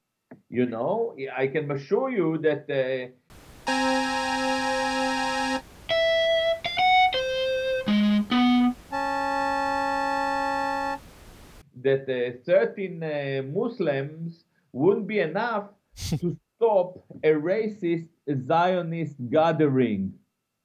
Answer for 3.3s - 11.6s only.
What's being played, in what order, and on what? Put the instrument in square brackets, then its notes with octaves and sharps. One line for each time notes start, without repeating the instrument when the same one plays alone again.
[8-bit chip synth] C4 G#5 A#5
[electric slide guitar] E5
F5
F#5
C5
G#3
B3
[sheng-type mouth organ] C#4 A5